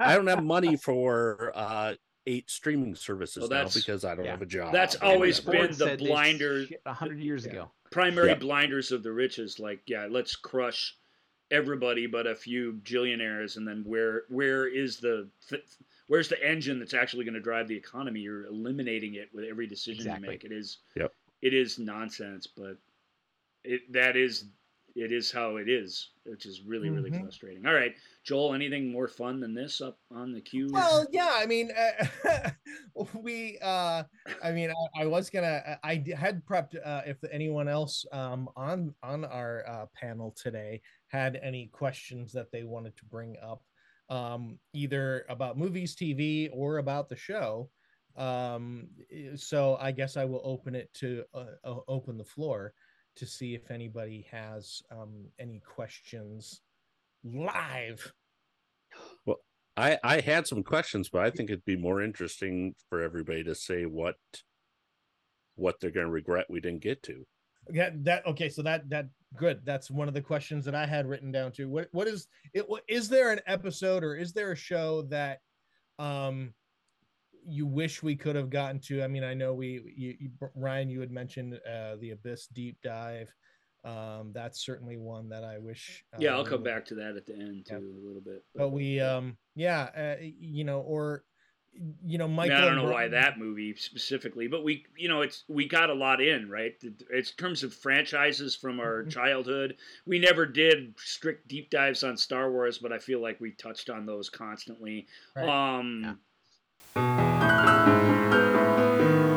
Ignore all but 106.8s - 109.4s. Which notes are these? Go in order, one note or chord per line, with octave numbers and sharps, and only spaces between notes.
B2
E2
A2 G6
F#6
F6
A2 E6 F#6
G#2
G#2
B3 F6 G6
A2
B3
D#3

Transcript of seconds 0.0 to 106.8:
have, I don't have money for uh eight streaming services Well, now that's- because I don't yeah. have a job. That's always whatever. been the blinder. A hundred years ago. primary Yeah. blinders of the riches like yeah let's crush everybody but a few billionaires and then where where is the th- where's the engine that's actually going to drive the economy you're eliminating it with every decision Exactly. you make it is Yep. it is nonsense but it that is it is how it is, which is really really Mhm. frustrating. All right, Joel, anything more fun than this up on the queue? Well, yeah, I mean, uh, we, uh, I mean, I, I was gonna, I had prepped uh, if anyone else um, on on our uh, panel today had any questions that they wanted to bring up, um, either about movies, TV, or about the show. Um, so I guess I will open it to uh, open the floor to see if anybody has um, any questions live. Well, I I had some questions, but I think it'd be more interesting for everybody to say what what they're going to regret we didn't get to. Yeah, that okay. So that that good. That's one of the questions that I had written down too. What what is it? What, is there an episode or is there a show that um you wish we could have gotten to? I mean, I know we you, you Ryan, you had mentioned uh the Abyss deep dive. Um, that's certainly one that I wish. Uh, yeah, I'll come back to that at the end too, a little bit. But we um yeah, uh, you know, or you know, I, mean, Michael. I don't and know why that movie specifically, but we, you know, it's we got a lot in, right? It's in terms of franchises from our Mm-hmm. childhood. We never did strict deep dives on Star Wars, but I feel like we touched on those constantly. Right. Um,